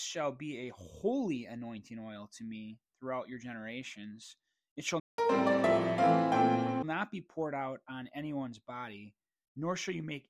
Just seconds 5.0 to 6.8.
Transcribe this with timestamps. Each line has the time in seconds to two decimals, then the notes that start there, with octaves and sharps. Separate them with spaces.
5.18 A#4
5.29 A2 G3 C4 C5
5.46 D5
5.64 A2 F3 A3 E5
5.98 E3 A3 C4 F5
6.32 A#2 A3 C4 G5
6.67 C4